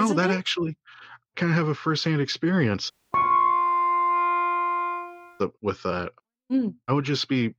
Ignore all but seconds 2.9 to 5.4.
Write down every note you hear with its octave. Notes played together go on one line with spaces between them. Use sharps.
F4 C#6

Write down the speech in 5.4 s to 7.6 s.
of- with that. Mm. I would just be